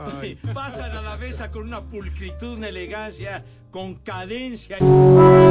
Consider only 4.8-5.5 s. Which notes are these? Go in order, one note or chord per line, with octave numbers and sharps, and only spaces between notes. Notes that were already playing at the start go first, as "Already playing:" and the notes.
Already playing: C#3 F#3
E4